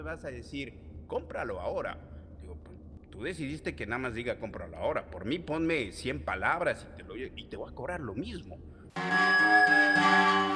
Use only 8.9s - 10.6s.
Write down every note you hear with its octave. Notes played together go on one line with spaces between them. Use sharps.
F2
F#2 G#6
G#2
G2
F#2